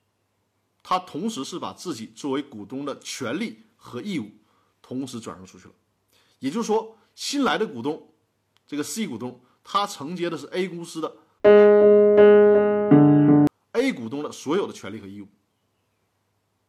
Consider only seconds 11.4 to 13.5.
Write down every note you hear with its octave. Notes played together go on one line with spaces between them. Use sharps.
G#3
G#3
G#3
G#3
D3
D3